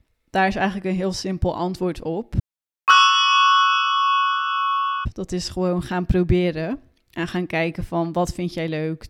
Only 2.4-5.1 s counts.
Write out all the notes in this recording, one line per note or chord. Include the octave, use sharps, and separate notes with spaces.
C#6 D6 E6 F#6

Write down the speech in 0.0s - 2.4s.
Daar is eigenlijk een heel simpel antwoord op.